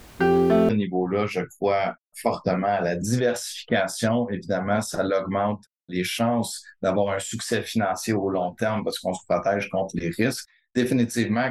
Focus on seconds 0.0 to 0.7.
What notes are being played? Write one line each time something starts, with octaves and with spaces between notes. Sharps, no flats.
F2 G4
A3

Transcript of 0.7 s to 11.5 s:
niveau-là. Je crois fortement à la diversification. Évidemment, ça augmente les chances d'avoir un succès financier au long terme parce qu'on se protège contre les risques. Définitivement